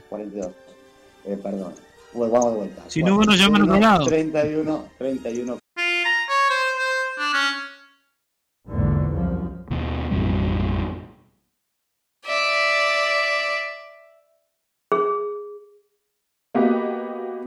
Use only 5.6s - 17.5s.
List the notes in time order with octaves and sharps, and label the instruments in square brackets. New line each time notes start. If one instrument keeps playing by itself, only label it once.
[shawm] F4
A#5
C#5
C5
C5
D4
C#4
[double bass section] A#1 E2 G#2 D3
C2 F#2 F3
[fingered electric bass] D#2 B2
A1 F2 B2 G3
[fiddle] D5 E5
[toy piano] G#4
[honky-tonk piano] A#3 B3 F#4 G4 D#5